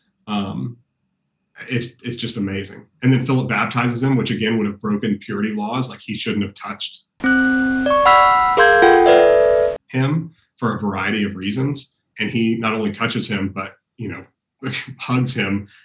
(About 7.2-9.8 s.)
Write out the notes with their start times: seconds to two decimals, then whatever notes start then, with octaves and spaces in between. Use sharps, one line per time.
7.24 C4 F#6
7.86 D5 C#6
8.06 F#5 B5 E6 F6 B6
8.57 G#4 A#4 F5 C6 G6 G#6
8.82 F4 A4 F#5 G5
9.06 A4 B4 D5 E5